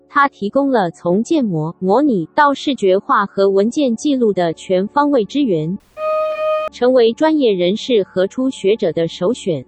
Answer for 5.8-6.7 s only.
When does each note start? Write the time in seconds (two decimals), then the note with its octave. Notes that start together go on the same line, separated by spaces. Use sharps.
5.98 D#5
6.35 D#5